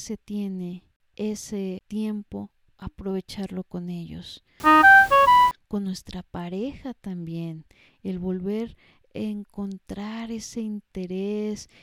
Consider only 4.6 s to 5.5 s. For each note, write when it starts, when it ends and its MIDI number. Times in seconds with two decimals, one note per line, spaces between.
4.65 4.81 63
4.83 5.01 79
5.11 5.24 73
5.27 5.46 83